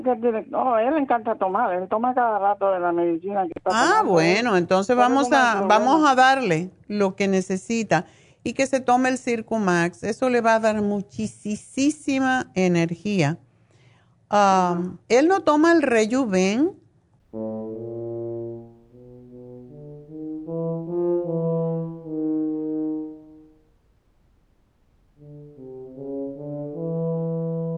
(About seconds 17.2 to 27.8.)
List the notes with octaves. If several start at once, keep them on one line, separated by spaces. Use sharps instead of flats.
A2
A#2
B2
B2
D3
D#3
E3
F3
E3
D#3
D3
C3
C#3
D3
E3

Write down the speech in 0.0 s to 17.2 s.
que oh, él le encanta tomar, él toma cada rato de la medicina que está Ah, bueno, entonces vamos a, vamos a darle lo que necesita y que se tome el Circumax. Eso le va a dar muchísima energía. Um, ¿Él no toma el Rejuven?